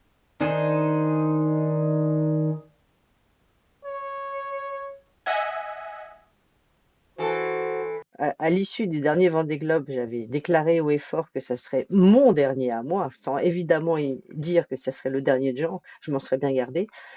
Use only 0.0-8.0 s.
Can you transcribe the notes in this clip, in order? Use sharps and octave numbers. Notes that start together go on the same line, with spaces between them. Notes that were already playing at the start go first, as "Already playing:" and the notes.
D#3 D4 D#4 G#4 C5
C#5
D#5 E5 F#5 G#5
E3 F#4 A4 C5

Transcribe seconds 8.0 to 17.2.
à, l'issue du dernier Vendée Globe, j'avais déclaré haut et fort que ça serait mon dernier à moi, sans évidemment dire que ça serait le dernier de Jean. Je m'en serais bien gardé.